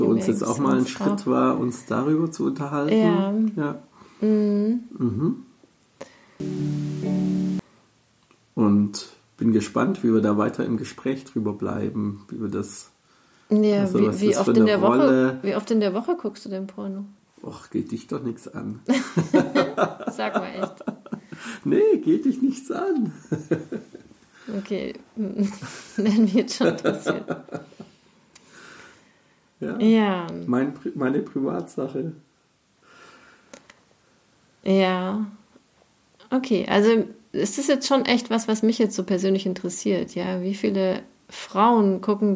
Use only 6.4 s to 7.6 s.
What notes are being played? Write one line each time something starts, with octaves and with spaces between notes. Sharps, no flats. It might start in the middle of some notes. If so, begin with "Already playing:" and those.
Already playing: D3 F#3 A3 D4 F#4
D3
F#3 A3 D4 F#4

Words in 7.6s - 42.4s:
Und bin gespannt, wie wir da weiter im Gespräch drüber bleiben, wie wir das. Ja, Also, wie, wie, oft in der Woche, wie oft in der Woche guckst du denn Porno? Och, geht dich doch nichts an. Sag mal echt. nee, geht dich nichts an. Okay, wenn mich jetzt schon interessiert. Ja. Ja, Mein, meine Privatsache. ja. Okay, also ist das jetzt schon echt was, was mich jetzt so persönlich interessiert, ja? Wie viele Frauen gucken